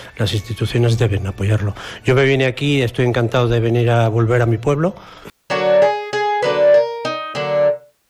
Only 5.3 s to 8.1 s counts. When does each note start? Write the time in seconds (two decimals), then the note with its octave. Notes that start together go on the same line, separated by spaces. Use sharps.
5.50 D3 F#3 A#3 D4 F#4
5.82 G#4
6.13 G#4
6.42 D3 F#3 A#3 D4 B4
6.74 A#4
7.05 D#4
7.35 D3 F#3 A#3 D4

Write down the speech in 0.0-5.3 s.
las instituciones deben apoyarlo. Yo me vine aquí, estoy encantado de venir a volver a mi pueblo